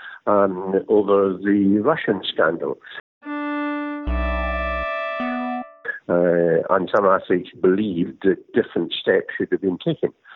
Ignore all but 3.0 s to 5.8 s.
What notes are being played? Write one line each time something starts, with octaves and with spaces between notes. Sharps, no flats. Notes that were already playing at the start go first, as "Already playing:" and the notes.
D4
B1 D5 E5
B3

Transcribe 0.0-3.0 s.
um, over the Russian scandal.